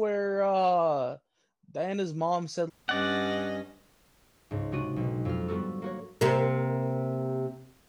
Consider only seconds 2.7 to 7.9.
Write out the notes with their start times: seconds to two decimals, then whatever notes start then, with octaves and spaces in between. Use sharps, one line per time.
2.89 G2 C#4 D5 D#5 F#5
4.51 C#2 G#2
4.71 C3 G#3 D4 F#4 D#7
4.96 B1 B2
5.25 F2 F6
5.48 G3 B3 F#4 A4
5.82 A#3 F#4 C#5
6.21 C3 A#3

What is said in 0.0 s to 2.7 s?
where uh Diana's mom said